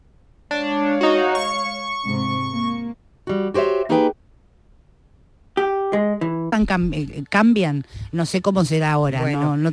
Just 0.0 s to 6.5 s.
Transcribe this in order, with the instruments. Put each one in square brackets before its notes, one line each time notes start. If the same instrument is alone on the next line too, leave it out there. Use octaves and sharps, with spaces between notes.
[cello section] G#3 C#5 F5 [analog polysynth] D4
[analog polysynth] D#4 F#4
C#6
[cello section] G#2 C3
A#3
[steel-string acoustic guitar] G3 F#4
F#4 G4 C5 C#5 E5
A#3 D#4 G4 G#4 B4 G5
[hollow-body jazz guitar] G4
G#3
E3